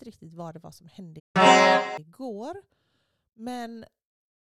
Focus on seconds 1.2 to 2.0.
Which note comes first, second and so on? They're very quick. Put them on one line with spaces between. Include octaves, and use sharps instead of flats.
F#3 G#3 C4